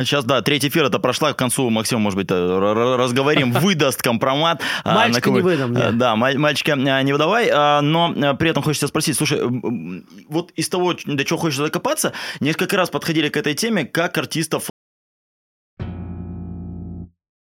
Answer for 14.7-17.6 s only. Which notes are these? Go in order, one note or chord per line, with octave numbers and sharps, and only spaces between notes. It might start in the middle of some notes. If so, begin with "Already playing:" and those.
A1 F2 A#2 F#3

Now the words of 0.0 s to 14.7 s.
Сейчас, да, третий эфир это прошла, к концу Максим, может быть, э, разговорим, выдаст компромат. а, Мальчика не выдам, Э. Да, маль- мальчика э, не выдавай, а, но при этом хочется спросить, слушай, вот из того, до чего хочешь закопаться, несколько раз подходили к этой теме, как артистов